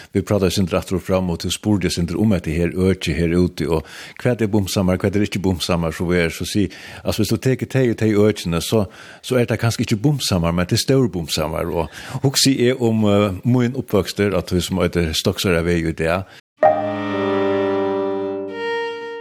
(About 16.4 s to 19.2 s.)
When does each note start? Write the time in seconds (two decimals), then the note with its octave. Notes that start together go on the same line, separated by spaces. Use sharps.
16.63 G#2 D4 D#5 F5 G5
17.11 G3
18.52 A#4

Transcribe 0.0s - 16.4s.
vi pratet sin rett og frem og du spurte sin om etter her øke her ute, og hva er bomsammer, hva er ikke bomsammer, så vi er, så si, altså hvis du teker teg og teg økene, så, så er det kanskje ikke bomsammer, men det er Størbomsammer, og hun sier om uh, min oppvøkster, at vi som heter er vei i det,